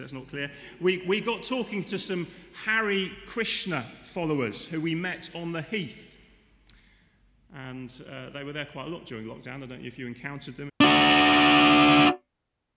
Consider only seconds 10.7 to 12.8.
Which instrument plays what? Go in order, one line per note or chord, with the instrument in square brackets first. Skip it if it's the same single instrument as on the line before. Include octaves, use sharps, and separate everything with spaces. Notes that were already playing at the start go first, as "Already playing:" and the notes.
[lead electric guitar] D4 F#4